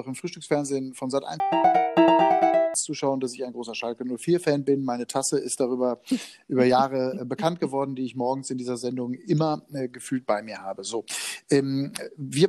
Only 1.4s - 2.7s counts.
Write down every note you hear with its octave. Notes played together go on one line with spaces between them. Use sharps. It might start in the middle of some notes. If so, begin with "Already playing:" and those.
Already playing: G4
E4 A#5
F#5
A#4 F#5
E4 A#5
A#5
G4 A#5
F#5
E4 F#5
E5